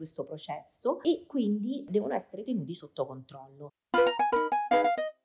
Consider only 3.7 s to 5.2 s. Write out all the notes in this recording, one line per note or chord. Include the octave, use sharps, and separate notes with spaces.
F4 B4 B5
A#5
G#5
D#4 A#4 B5
G#5
D#4 G#4 B4 F5
F5
D#5